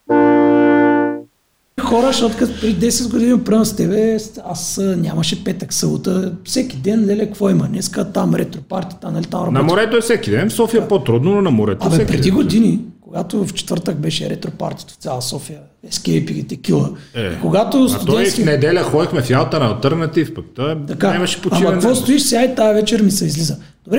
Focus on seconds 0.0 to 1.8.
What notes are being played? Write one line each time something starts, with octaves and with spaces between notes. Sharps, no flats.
A#2 D4